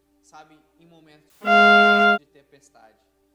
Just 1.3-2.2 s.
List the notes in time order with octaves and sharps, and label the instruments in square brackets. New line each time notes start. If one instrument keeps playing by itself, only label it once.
[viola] G#3 F5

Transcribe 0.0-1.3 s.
sabe, em momentos